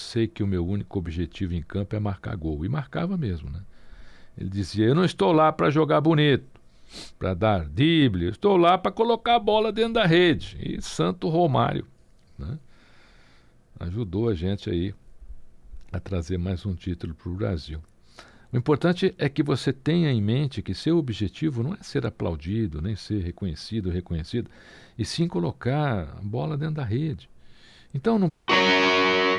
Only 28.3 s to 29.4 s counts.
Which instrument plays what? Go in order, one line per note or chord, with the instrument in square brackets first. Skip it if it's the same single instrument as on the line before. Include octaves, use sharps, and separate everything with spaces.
[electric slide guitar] F#4 A#4 C#5